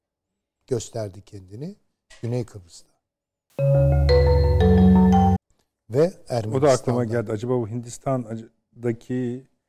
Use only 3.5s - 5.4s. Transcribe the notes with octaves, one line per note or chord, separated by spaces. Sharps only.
C#3
D2
D2
F#2 B4
F#2
F#2
F#3 A4
F#3
F#2
G5